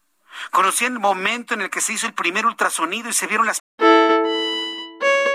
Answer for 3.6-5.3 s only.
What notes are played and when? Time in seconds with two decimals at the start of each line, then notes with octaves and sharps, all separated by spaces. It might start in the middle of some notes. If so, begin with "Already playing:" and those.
3.80 E4 A4
4.26 B5
5.02 C#5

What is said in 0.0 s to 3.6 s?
Conocí el momento en el que se hizo el primer ultrasonido y se vieron las